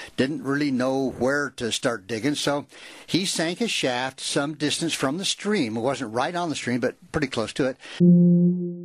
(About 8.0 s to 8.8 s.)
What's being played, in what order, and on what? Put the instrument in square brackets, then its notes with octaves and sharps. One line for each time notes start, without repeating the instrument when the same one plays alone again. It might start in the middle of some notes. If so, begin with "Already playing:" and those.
Already playing: [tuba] F3